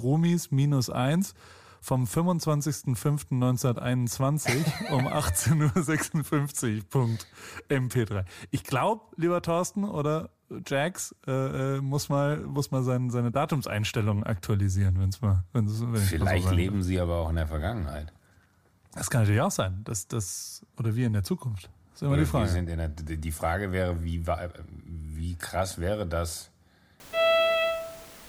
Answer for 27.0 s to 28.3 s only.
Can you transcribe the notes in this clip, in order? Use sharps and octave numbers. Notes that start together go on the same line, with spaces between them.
E5